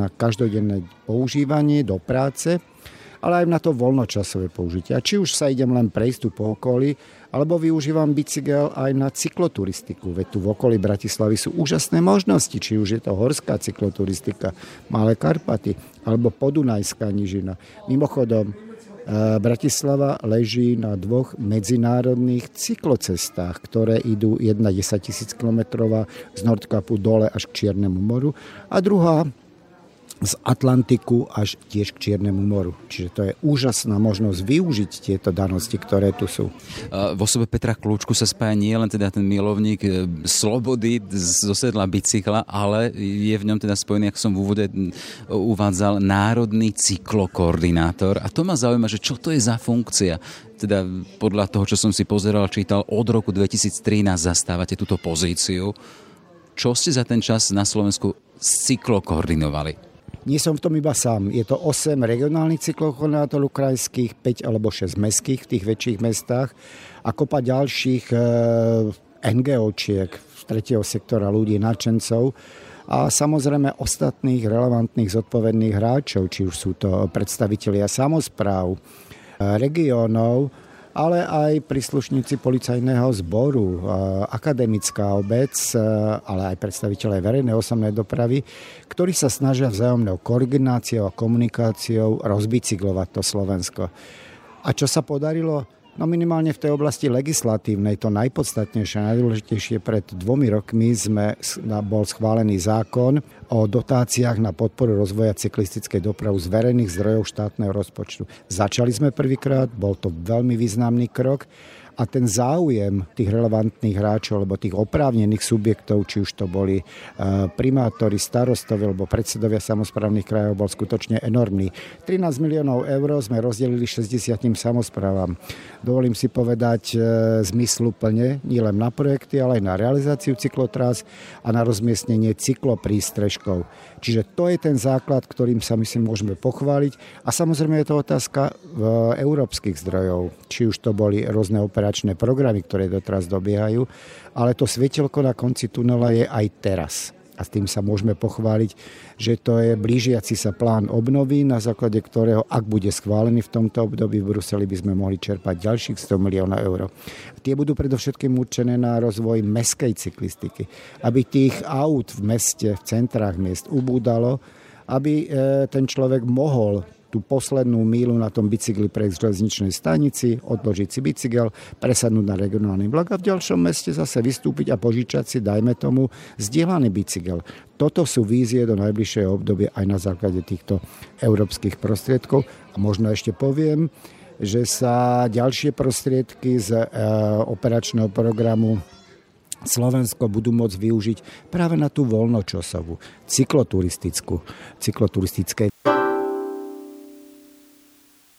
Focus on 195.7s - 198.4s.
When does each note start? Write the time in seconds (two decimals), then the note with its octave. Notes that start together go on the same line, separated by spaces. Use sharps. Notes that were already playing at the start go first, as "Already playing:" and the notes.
195.85 C4 D4 E4 G4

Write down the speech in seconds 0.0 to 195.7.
na každodenné používanie do práce, ale aj na to voľnočasové použitie. A či už sa idem len prejsť tu po okolí, alebo využívam bicykel aj na cykloturistiku. Veď tu v okolí Bratislavy sú úžasné možnosti, či už je to horská cykloturistika, Malé Karpaty, alebo Podunajská nižina. Mimochodom, e, Bratislava leží na dvoch medzinárodných cyklocestách, ktoré idú jedna 10 tisíc kilometrová z Nordkapu dole až k Čiernemu moru a druhá z Atlantiku až tiež k Čiernemu moru. Čiže to je úžasná možnosť využiť tieto danosti, ktoré tu sú. Vo sobe Petra Kľúčku sa spája nie len teda ten milovník e, slobody zo sedla bicykla, ale je v ňom teda spojený, ako som v úvode uvádzal, národný cyklokoordinátor. A to ma zaujíma, že čo to je za funkcia? Teda podľa toho, čo som si pozeral, čítal, od roku 2013 zastávate túto pozíciu. Čo ste za ten čas na Slovensku cyklokoordinovali? Nie som v tom iba sám. Je to 8 regionálnych cyklokoordinátorov krajských, 5 alebo 6 mestských v tých väčších mestách a kopa ďalších e, NGOčiek z tretieho sektora ľudí, nadšencov a samozrejme ostatných relevantných zodpovedných hráčov, či už sú to predstavitelia samozpráv, e, regiónov, ale aj príslušníci policajného zboru, akademická obec, ale aj predstaviteľe verejnej osobnej dopravy, ktorí sa snažia vzájomnou koordináciou a komunikáciou rozbicyklovať to Slovensko. A čo sa podarilo? No minimálne v tej oblasti legislatívnej, to najpodstatnejšie a najdôležitejšie pred dvomi rokmi sme, bol schválený zákon o dotáciách na podporu rozvoja cyklistickej dopravy z verejných zdrojov štátneho rozpočtu. Začali sme prvýkrát, bol to veľmi významný krok a ten záujem tých relevantných hráčov alebo tých oprávnených subjektov, či už to boli e, primátori, starostovi alebo predsedovia samozprávnych krajov, bol skutočne enormný. 13 miliónov eur sme rozdelili 60 samozprávam. Dovolím si povedať e, zmysluplne, nielen na projekty, ale aj na realizáciu cyklotrás a na rozmiestnenie cykloprístrežkov. Čiže to je ten základ, ktorým sa myslím môžeme pochváliť. A samozrejme je to otázka e, európskych zdrojov, či už to boli rôzne operácie operačné programy, ktoré doteraz dobiehajú, ale to svietelko na konci tunela je aj teraz. A s tým sa môžeme pochváliť, že to je blížiaci sa plán obnovy, na základe ktorého, ak bude schválený v tomto období v Bruseli, by sme mohli čerpať ďalších 100 miliónov eur. Tie budú predovšetkým určené na rozvoj meskej cyklistiky, aby tých aut v meste, v centrách miest ubúdalo, aby e, ten človek mohol tú poslednú mílu na tom bicykli v železničnej stanici, odložiť si bicykel, presadnúť na regionálny vlak a v ďalšom meste zase vystúpiť a požičať si, dajme tomu, zdieľaný bicykel. Toto sú vízie do najbližšieho obdobia aj na základe týchto európskych prostriedkov. A možno ešte poviem, že sa ďalšie prostriedky z e, operačného programu Slovensko budú môcť využiť práve na tú voľnočasovú, cykloturistickú, cykloturistické